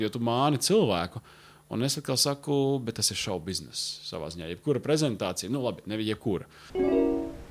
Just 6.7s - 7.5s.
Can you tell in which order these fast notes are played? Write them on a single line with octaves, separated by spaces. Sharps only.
F#4 C#4 D5 E4 A#4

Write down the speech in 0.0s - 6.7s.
jo tu māni cilvēku. Un es atkal saku, bet tas ir šovu biznesa savā ziņā. Jebkura prezentācija, nu, labi, ne jebkura.